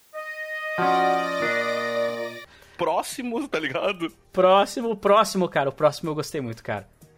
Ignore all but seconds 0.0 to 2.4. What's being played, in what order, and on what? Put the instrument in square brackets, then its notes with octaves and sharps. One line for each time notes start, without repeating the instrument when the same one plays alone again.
[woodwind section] D#5
[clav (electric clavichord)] F3 C#4 [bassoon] F#4 [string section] D5 A#6
[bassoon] A#2 [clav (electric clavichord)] D4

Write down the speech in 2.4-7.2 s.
Próximo, tá ligado? próximo, próximo, cara. O próximo eu gostei muito, cara.